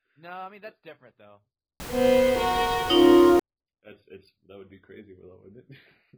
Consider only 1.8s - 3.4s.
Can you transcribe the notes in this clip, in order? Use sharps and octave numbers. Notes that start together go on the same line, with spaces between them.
B3 C5
F#4 A#4
C#4 D#4 F4 A#4 C#5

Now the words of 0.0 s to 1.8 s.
No, I mean that's different though.